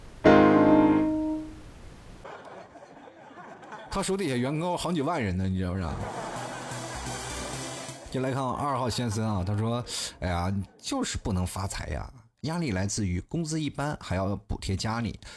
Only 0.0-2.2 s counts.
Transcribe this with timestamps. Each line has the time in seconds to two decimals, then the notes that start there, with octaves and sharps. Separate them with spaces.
0.24 G#2 D#3 G#3 C4 D#4 F4
0.39 D#4
0.55 D4
0.69 D#4